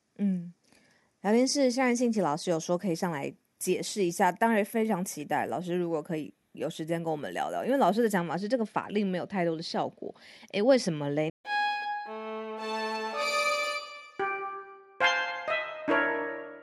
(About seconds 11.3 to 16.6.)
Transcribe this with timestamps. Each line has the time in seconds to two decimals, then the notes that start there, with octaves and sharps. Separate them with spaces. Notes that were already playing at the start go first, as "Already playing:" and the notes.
11.46 G#5
12.06 A3
12.60 A3 A5
13.16 D5 D#6 D7
14.19 G4
15.00 C5 F5 G#5 A5 C6
15.48 D#5 E5
15.88 D4 E4 A#4 C#5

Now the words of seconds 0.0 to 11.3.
嗯，聊天室夏仁信奇老师有说可以上来解释一下，当然非常期待老师如果可以。有时间跟我们聊聊，因为老师的讲法是这个法令没有太多的效果，诶，为什么嘞？